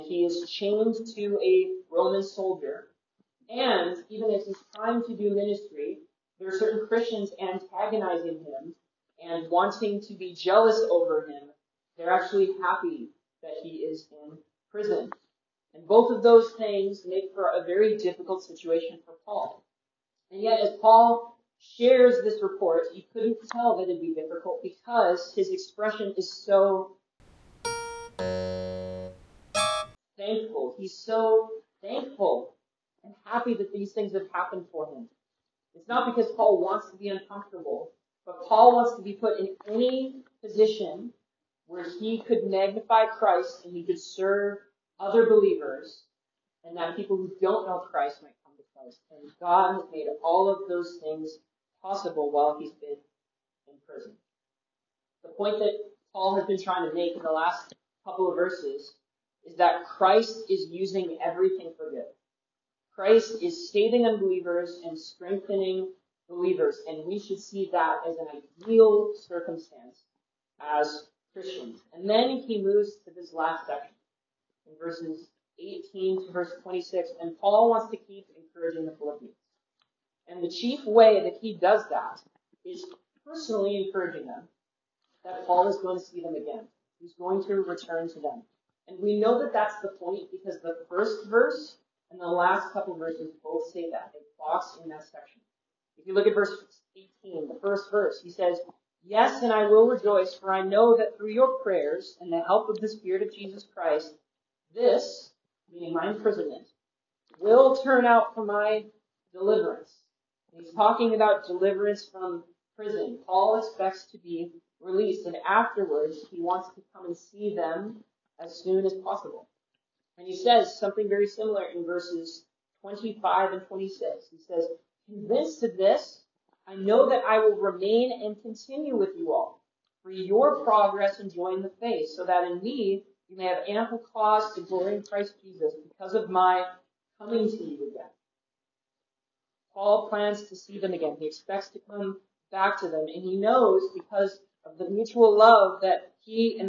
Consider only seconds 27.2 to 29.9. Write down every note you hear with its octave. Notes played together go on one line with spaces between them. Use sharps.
A#4
F#2
D#5 E5 G#5 C#6 D6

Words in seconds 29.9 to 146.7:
thankful. He's so thankful and happy that these things have happened for him. It's not because Paul wants to be uncomfortable, but Paul wants to be put in any position where he could magnify Christ and he could serve other believers, and that people who don't know Christ might come to Christ. And God has made all of those things possible while he's been in prison. The point that Paul has been trying to make in the last couple of verses is that Christ is using everything for good. Christ is saving unbelievers and strengthening believers, and we should see that as an ideal circumstance as Christians. And then he moves to this last section in verses 18 to verse 26, and Paul wants to keep encouraging the Philippians. And the chief way that he does that is personally encouraging them, that Paul is going to see them again. He's going to return to them. And we know that that's the point because the first verse and the last couple verses both say that. They box in that section. If you look at verse 18, the first verse, he says, Yes, and I will rejoice, for I know that through your prayers and the help of the Spirit of Jesus Christ, this, meaning my imprisonment, will turn out for my deliverance. He's talking about deliverance from prison. Paul expects to be released, and afterwards he wants to come and see them as soon as possible. And he says something very similar in verses 25 and 26. He says, Convinced of this, I know that I will remain and continue with you all for your progress in joining the faith, so that in me you may have ample cause to glory in Christ Jesus because of my coming to you again. Paul plans to see them again. He expects to come back to them, and he knows because of the mutual love that he and